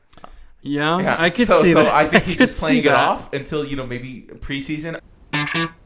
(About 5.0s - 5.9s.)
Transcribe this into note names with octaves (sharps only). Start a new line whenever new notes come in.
D3
E3